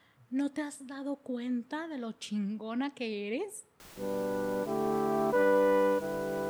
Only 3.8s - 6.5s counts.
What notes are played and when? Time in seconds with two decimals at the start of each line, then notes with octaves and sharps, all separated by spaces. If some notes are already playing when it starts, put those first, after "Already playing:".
3.97 B2 G3 D4 B4
4.65 D3 A3 E4 G4
5.33 G3 D4 B4
6.01 D3 G3 E4 G4 B4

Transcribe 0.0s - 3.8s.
¿no te has dado cuenta de lo chingona que eres?